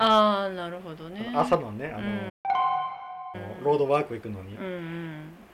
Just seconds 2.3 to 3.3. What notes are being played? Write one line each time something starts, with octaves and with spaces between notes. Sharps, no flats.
G5
F#5
C6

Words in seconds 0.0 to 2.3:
ああなるほどね。朝のねあの、